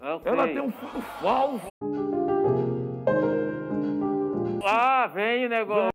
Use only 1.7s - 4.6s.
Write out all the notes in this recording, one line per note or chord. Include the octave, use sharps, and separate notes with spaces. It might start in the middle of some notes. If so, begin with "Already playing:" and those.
D3 G#3 G#4
G4
F4
G4
C3 F3 A#3 G#4
D#3 G#3 C5
A#4
D3 G#3
G4
A#2 F3 G#3